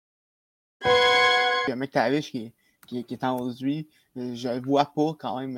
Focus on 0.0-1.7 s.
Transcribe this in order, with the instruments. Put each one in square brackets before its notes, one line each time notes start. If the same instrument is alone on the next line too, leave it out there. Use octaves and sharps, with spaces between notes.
[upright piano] B4 [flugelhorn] F#5 [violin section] C6 G#6 C#7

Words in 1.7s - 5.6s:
y a McTavish qui, est- qui, est- qui est en haut de lui. Je le vois pas quand même.